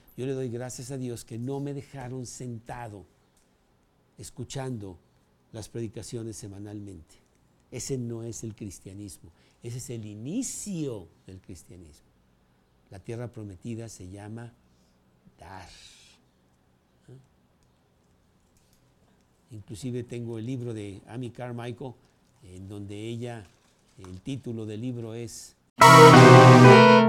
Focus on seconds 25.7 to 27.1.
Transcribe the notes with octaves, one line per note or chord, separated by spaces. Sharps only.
C3 E3 D#4 A#4 E5 B5 C#6
B2 F#4 G4 C5
A3 A#4 B4